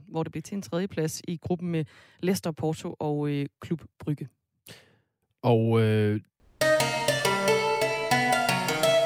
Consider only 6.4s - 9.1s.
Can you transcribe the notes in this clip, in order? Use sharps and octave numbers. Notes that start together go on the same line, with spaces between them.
D#4
A#3
D5
G3
A4
E4
B3
F5
F#3
D#3
E5